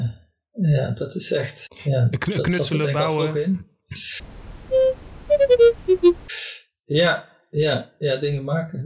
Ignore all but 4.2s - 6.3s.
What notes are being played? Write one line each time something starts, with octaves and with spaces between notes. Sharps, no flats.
C5
D5
C#5
B4
A#4
F#4
F4